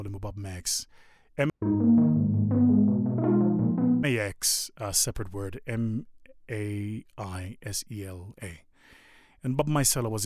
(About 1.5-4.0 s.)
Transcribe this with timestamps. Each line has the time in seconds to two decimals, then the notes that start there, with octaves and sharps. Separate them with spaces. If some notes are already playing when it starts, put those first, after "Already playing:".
1.61 G#2 D#4
1.80 A#3
1.97 D#3
2.16 G#2
2.34 G#2
2.51 B3
2.69 G#3
2.88 B2
3.06 B2
3.18 D#4
3.24 G#3 F4
3.41 F3
3.59 A#2
3.78 B3